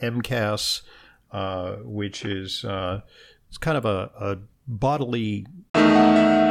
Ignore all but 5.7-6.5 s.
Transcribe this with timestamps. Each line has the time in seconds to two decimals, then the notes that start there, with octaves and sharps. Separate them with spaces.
5.74 E2 D#3 A3 D#4 E5
5.96 F#5
6.16 E5